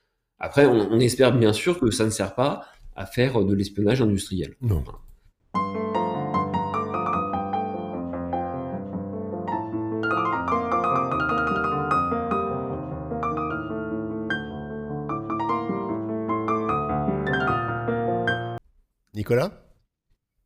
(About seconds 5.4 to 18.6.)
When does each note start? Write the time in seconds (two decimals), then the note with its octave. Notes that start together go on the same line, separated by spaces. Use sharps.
5.54 G2 C6
5.74 A3
5.95 F3 A#5
6.14 D3
6.34 G2 C6
6.54 G2 A#5
6.74 A3 D6
6.94 F3 D#6
7.06 D6
7.13 G2 D#6
7.33 G2 G5
7.53 A3 G5
7.74 F3
7.93 F2
8.13 F2
8.33 F3 G5
8.54 C3
8.73 G2
8.93 G2
9.13 A3
9.32 F3
9.48 A#5
9.52 A2 A5
9.72 A2
9.92 A3
10.03 F6
10.11 F3 D#6
10.17 D6
10.25 C6
10.32 F2 A#5
10.48 D6
10.52 A#3 C6
10.72 F3 D6
10.84 D#6
10.91 C3 D6
11.11 D#2 D#6
11.20 F6
11.29 A#3 D#6
11.38 F6
11.47 D#6
11.51 G3 F6
11.64 D#6
11.71 D3
11.91 F2 D#6
12.11 A#3
12.31 G3 D#6
12.51 C3
12.70 D#2
12.91 D#2
13.11 A#3
13.23 D6
13.31 D#3
13.37 D#6
13.50 A2 F6
13.70 A3
13.91 A2
14.10 A3
14.29 D2 G6
14.50 D2
14.70 A3
14.90 D3
15.09 A2 D6
15.29 A2 D6
15.40 A#5
15.49 A#3 C6
15.69 G3
15.89 A2
16.08 A3
16.28 A2 C6
16.48 A3 D6
16.69 D2 D#6
16.89 D2
17.08 G3
17.27 C3 A6
17.33 G6
17.40 F6
17.47 A#2 D#6
17.68 A#2
17.88 A#3
18.08 F3
18.27 A#2 G6